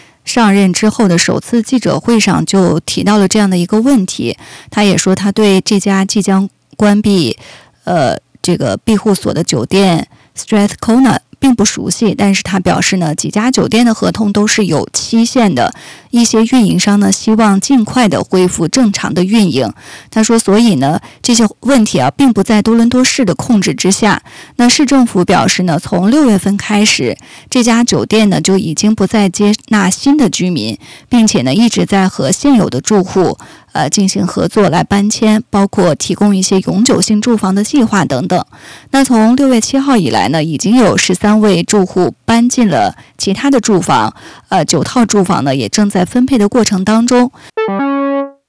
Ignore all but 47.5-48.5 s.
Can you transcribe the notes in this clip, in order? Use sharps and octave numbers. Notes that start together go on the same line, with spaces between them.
A4
G3
C#4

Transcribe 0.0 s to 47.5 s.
上任之后的首次记者会上就提到了这样的一个问题。他也说，他对这家即将关闭，呃，这个庇护所的酒店 Stress Corner。并不熟悉，但是他表示呢，几家酒店的合同都是有期限的，一些运营商呢希望尽快的恢复正常的运营。他说，所以呢，这些问题啊，并不在多伦多市的控制之下。那市政府表示呢，从六月份开始，这家酒店呢就已经不再接纳新的居民，并且呢一直在和现有的住户。呃，进行合作来搬迁，包括提供一些永久性住房的计划等等。那从六月七号以来呢，已经有十三位住户搬进了其他的住房，呃，九套住房呢也正在分配的过程当中。